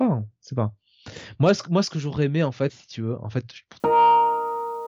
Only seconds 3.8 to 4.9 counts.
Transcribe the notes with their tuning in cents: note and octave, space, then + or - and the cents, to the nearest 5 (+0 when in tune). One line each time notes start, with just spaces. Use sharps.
A#4 +0 D#5 +0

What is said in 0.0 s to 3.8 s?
pas hein, c'est pas moi ce moi ce que j'aurais aimé en fait si tu veux en fait pour